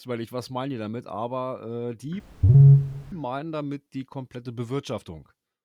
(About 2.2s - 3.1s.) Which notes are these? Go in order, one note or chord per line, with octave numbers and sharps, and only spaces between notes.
F#2
B2
C#3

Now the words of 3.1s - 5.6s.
meinen damit die komplette Bewirtschaftung.